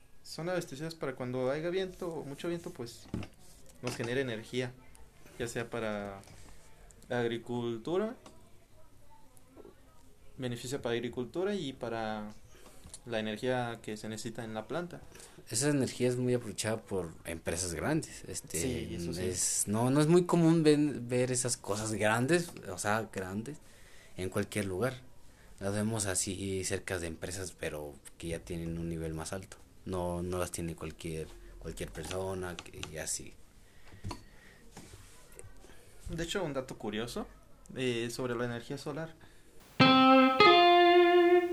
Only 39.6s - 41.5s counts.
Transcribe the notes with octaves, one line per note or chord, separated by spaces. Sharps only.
C4
G#4
F4